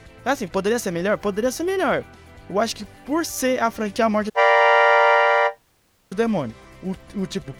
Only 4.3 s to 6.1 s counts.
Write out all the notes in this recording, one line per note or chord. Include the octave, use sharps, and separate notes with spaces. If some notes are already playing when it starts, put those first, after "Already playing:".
A#4 D5 F5 G5 A#5 B5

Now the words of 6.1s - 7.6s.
do Demônio, o, o tipo,